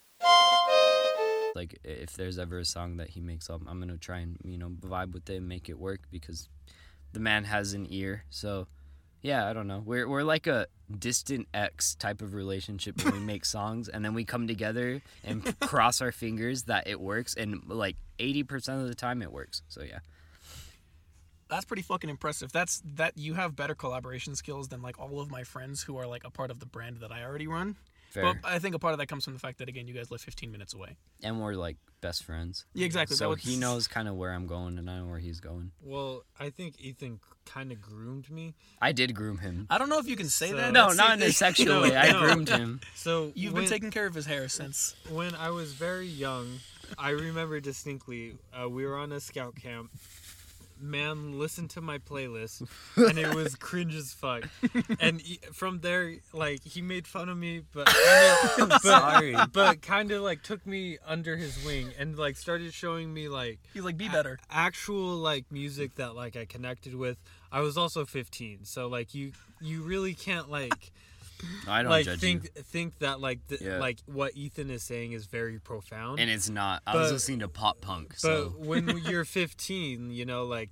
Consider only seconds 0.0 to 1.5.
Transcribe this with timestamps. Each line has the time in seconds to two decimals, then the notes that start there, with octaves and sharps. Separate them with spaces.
0.22 F5 C6
0.67 C5 D#5
1.17 A4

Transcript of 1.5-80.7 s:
Like if there's ever a song that he makes up, I'm gonna try and you know vibe with it and make it work because the man has an ear. So yeah, I don't know. We're we're like a distant ex type of relationship when we make songs and then we come together and cross our fingers that it works and like 80% of the time it works. So yeah. That's pretty fucking impressive. That's that you have better collaboration skills than like all of my friends who are like a part of the brand that I already run. Fair. But I think a part of that comes from the fact that again, you guys live 15 minutes away. and we're like best friends. Yeah, exactly. So he knows kind of where I'm going and I know where he's going. Well, I think Ethan kind of groomed me. I did groom him. I don't know if you can say So- that. No, That's- not in a sexual way. I groomed him. So You've when, been taking care of his hair since. when I was very young, I remember distinctly. Uh, we were on a scout camp. Man listened to my playlist, and it was cringe as fuck. And he, from there, like he made fun of me, but kinda, but, Sorry. but kind of like took me under his wing and like started showing me like He's like, be better. actual like music that like I connected with. I was also 15, so like you you really can't like I don't like judge think you. think that like the, Yeah. like what Ethan is saying is very profound. And it's not. I was listening to pop punk. but So when you're 15, you know, like